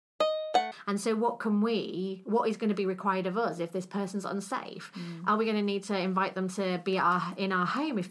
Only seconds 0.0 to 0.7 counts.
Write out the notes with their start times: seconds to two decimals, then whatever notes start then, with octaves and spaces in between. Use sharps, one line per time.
0.20 D#5
0.54 A3 F#5